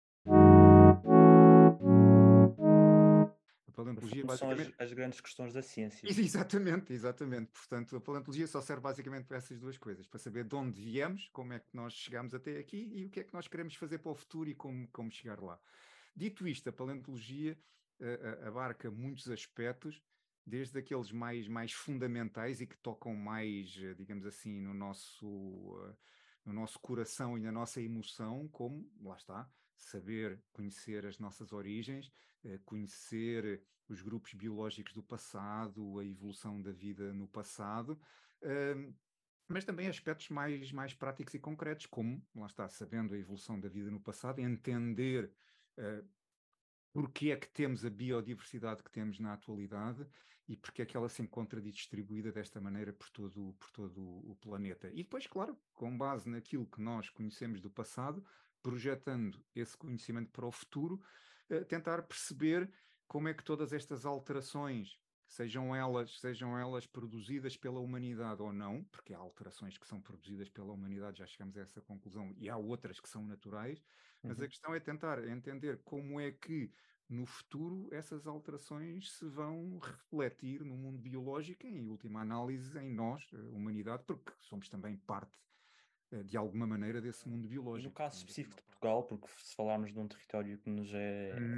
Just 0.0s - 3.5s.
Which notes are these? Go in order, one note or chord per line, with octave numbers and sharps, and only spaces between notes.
F#2 D#3 G#3 D#4 F#4
E3 A3 C#4 F#4
A2 F#3 C#4
D#3 G#3 D#4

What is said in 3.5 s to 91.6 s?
a paleontologia basicamente... São as, as, grandes questões da ciência. Exatamente, exatamente. Portanto, a paleontologia só serve basicamente para essas duas coisas, para saber de onde viemos, como é que nós chegamos até aqui e o que é que nós queremos fazer para o futuro e como, como chegar lá. Dito isto, a paleontologia uh, abarca muitos aspectos desde aqueles mais, mais fundamentais e que tocam mais, eh, digamos assim, no nosso, eh, no nosso coração e na nossa emoção, como, lá está, saber conhecer as nossas origens, eh, conhecer os grupos biológicos do passado, a evolução da vida no passado, ehm, mas também aspectos mais, mais práticos e concretos, como, lá está, sabendo a evolução da vida no passado, entender porque é que temos a biodiversidade que temos na atualidade e porque é que ela se encontra distribuída desta maneira por todo, por todo o planeta. E depois, claro, com base naquilo que nós conhecemos do passado, projetando esse conhecimento para o futuro, uh, tentar perceber como é que todas estas alterações sejam elas, sejam elas produzidas pela humanidade ou não, porque há alterações que são produzidas pela humanidade, já chegamos a essa conclusão, e há outras que são naturais, mas uhum. a questão é tentar entender como é que no futuro essas alterações se vão refletir no mundo biológico, em última análise, em nós, a humanidade, porque somos também parte eh, de alguma maneira desse mundo biológico. No caso específico de Portugal, porque se falarmos de um território que nos é, hum.